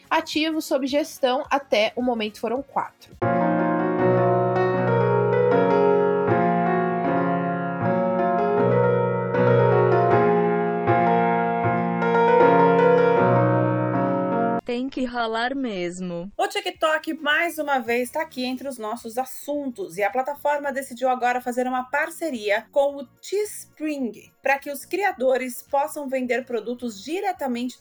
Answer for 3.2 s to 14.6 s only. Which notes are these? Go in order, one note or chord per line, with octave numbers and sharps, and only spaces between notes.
A#2 F3 C#4
D#4
F4
F#4
B2 F#3 F#4
F4
F#4
B2 F#3
A#4
G#4
B4
C#3 F#3 A#4
G#4
A#2 F3
F#4
C#3 F3
A#2 F#3
F4
G#4
B2 F#3 A#4
B4
A#4
B2 F#3 B4
A#4
G#4
F#4
F4
A#2 F3 G#4
A#2 F3
A#4
A#2 F3
A#4
A#4
B4
C#3 F3 A#4
A#4
B4
A#4
B2 F#3 F4
D#4
C#3 F#3
A#3